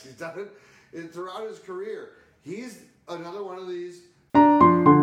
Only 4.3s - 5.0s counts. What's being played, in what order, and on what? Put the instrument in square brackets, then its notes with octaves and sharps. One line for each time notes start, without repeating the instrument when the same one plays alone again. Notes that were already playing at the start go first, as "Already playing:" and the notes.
[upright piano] D4 A#5
F3 C6
D3 C6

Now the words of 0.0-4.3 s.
He's done it throughout his career. He's another one of these